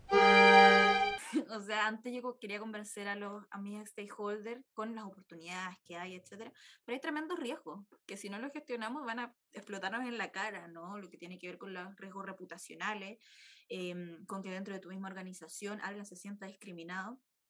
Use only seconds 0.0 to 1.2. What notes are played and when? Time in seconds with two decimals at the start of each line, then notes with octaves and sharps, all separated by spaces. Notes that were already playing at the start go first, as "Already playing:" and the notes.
0.13 G3 G#4 A#4 G5